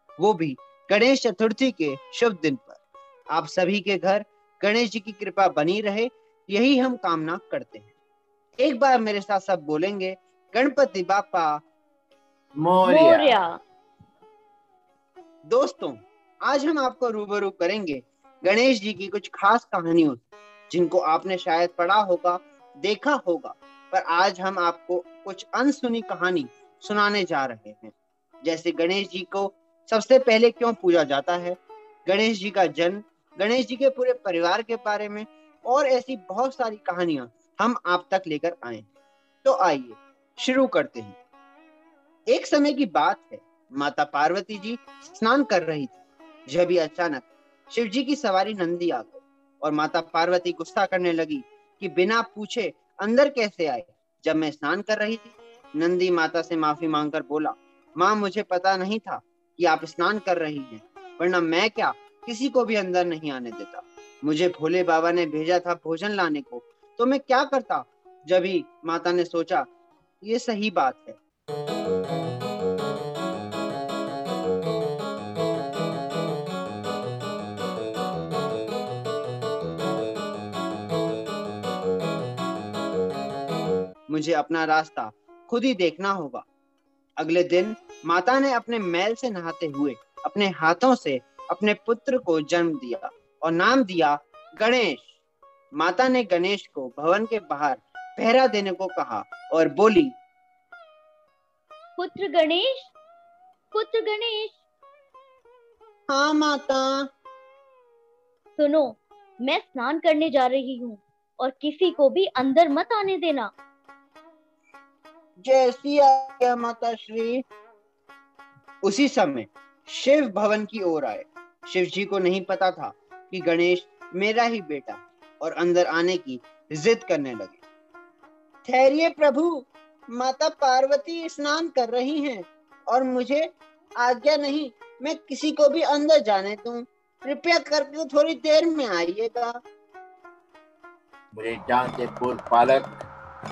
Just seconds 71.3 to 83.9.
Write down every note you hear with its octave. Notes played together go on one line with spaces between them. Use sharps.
D3
G#3 B3 E4
F#2
C#3 E3
B2
G#3 B3
F#2
D3 G#3 C#4
D3
F#3 C#4 E4
G#2
G#3 C#4 E4
C#3
G#3 C#4 E4
C#3
F#3 B3 E4
F#2
E3 A3
D3
G#3 C#4
G#2
E3 A3 E4
C#3
E3 G#3 D4
C#3
E3 G#3 D4
D3
F#3 C#4
G#2
G#3 B3 D4
B2
G#3 D4
G#2
F#3 B3 D4
A2
F#3 B3 D4
E2
D3 F#3 A3 C#4
A2
G#3 B3
B2
A3 D4
B2
A3 D4
E2
D3 F#3 C#4 E4
A2
G#3 D4
G#2
F#3 C#4 E4
G#2
E3 A3 E4
A2
G#3 D4
G#2
F#3 B3 D4
F#2
E3 G#3 C#4
B2
F#3 C#4 E4
G#2
G#3 C#4 E4
F#2
C#3 G#3
C#3
E3 G#3 B3
F#2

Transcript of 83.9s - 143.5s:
मुझे अपना रास्ता खुद ही देखना होगा। अगले दिन माता ने अपने मैल से नहाते हुए अपने हाथों से अपने पुत्र को जन्म दिया और नाम दिया गणेश। माता ने गणेश को भवन के बाहर पहरा देने को कहा और बोली, पुत्र गणेश पुत्र गणेश हाँ माता। सुनो मैं स्नान करने जा रही हूँ और किसी को भी अंदर मत आने देना। जैसी आज्ञा माता श्री। उसी समय शिव भवन की ओर आए। शिव जी को नहीं पता था कि गणेश मेरा ही बेटा और अंदर आने की जिद करने लगे। ठहरिए प्रभु माता पार्वती स्नान कर रही हैं और मुझे आज्ञा नहीं मैं किसी को भी अंदर जाने दूँ। कृपया करके थोड़ी देर में आइएगा। मुझे जानते पूर्व पालक